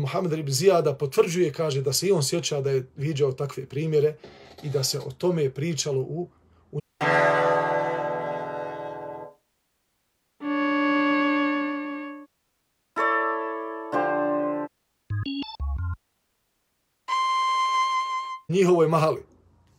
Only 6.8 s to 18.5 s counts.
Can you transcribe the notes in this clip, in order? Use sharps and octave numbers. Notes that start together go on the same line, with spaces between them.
E2 B2 D3
D4 C#5
E4 A4 C#5 D5
D3 F3 G4 C5
G#2
C#4
A5
C#2
F2
C6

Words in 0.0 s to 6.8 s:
Muhammed ibn Zijada potvrđuje, kaže da se i on sjeća da je viđao takve primjere i da se o tome je pričalo u, u